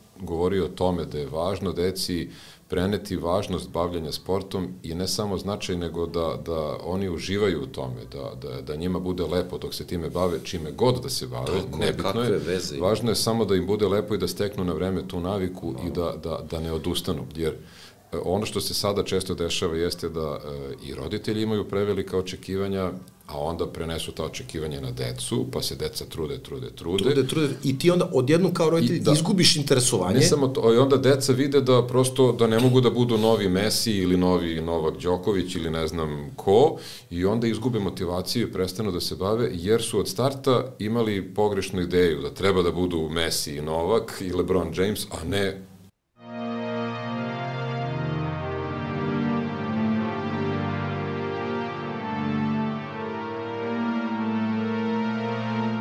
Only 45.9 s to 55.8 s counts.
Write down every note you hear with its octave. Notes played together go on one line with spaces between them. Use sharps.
A#2 F3 A#3 D#5
D#5
C3 F3 A#3 F5
F2 C3 D#3 D#5
G4
G2 D3 G3 A#3
A2 F3 A3
G2 D3 G3 A#3 G4
F4
A#2 F3 A#3 G4
G2 D3 A3 A4
A2 A3 G4
A#4
A2 G3 A#3 A#4
A2 A3 A4
A#4
A#2 F3 A3